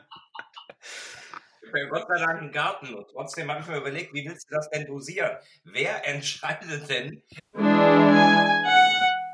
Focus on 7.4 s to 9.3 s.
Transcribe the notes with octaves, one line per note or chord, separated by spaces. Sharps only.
E3 G#3 D4
G#5
F#5